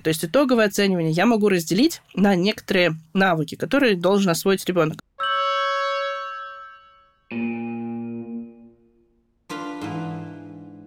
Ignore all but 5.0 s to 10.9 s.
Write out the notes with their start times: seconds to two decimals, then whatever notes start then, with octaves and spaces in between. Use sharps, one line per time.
5.20 C#5 E6 G6 F#7
7.32 A#2
9.49 D4 F4 B4
9.81 G#2 E3